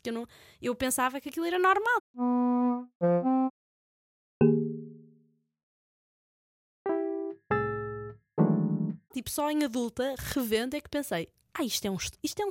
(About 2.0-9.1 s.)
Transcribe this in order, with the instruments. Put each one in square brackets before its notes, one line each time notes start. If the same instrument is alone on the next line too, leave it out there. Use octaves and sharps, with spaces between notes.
[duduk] B3
F3
C4
[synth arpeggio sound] D#3 A#3 G4 G#4
[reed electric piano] E4 G4
C2 A2 G#4 E6 A6
D#3 E3 F#3 G#3 A3 D4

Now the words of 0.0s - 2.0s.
que Eu, não, eu pensava que aquilo era normal.